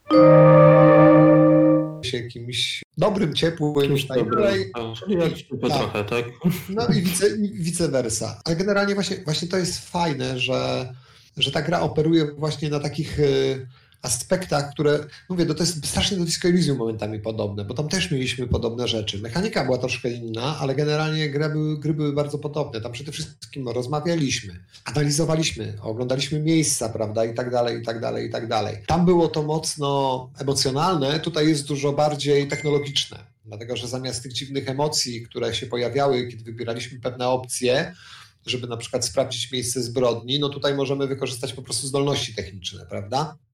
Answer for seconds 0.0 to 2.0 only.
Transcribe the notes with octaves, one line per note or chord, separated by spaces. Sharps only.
D#3 D#4 C5 D5